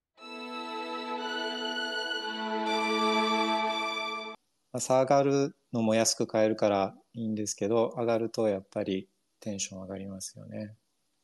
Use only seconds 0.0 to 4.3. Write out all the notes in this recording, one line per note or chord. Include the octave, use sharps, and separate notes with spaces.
B3 E4 A4 E6
F#6
A3 E4 A4
D6
D6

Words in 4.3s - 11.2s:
まあ、下がるのも安く買えるからいいんですけど、上がるとやっぱりテンション上がりますよね。